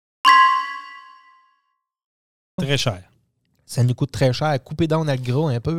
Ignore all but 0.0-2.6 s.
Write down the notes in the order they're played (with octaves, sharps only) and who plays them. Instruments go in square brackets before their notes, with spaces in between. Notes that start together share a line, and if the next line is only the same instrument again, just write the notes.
[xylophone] C6 C#6 G#6 B6